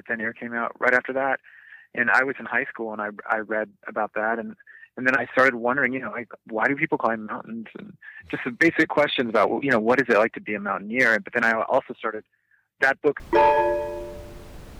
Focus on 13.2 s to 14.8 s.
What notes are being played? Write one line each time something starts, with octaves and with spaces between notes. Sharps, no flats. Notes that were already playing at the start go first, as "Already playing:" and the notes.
F4 A4 D5 A5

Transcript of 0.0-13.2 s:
Thin Air came out right after that and I was in high school and I I read about that and and then I started wondering, you know, like why do people climb mountains and just some basic questions about you know what is it like to be a mountaineer. But then I also started that book